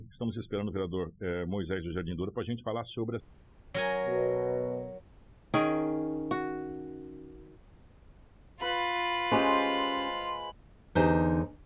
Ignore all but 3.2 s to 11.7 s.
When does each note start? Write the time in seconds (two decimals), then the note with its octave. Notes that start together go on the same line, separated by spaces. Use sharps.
3.74 F#3 A#4 G#5
4.07 B2
5.54 D#3 C#4 G#4 A#4
6.31 F#4
8.62 F4 B4 B5
9.32 G#3 C#4 G4 B4 C5
10.95 E2 D3 D#4 G4 C5 G#5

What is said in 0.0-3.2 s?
Estamos esperando o vereador é, Moisés do Jardim Douro para a gente falar sobre a